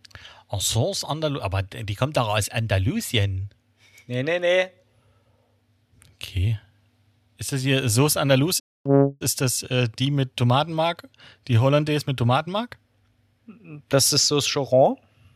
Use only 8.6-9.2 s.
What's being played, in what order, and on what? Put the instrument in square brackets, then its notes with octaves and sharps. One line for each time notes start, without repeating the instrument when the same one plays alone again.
[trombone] C#3